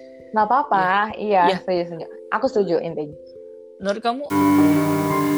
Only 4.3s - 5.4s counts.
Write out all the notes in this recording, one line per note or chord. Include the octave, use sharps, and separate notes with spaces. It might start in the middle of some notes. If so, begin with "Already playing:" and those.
Already playing: G2 D3
G2
D#3
G2
G2
D3 C6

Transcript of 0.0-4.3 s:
Nggak apa-apa. Iya Iya. setuju setuju. Aku setuju intinya. Menurut kamu?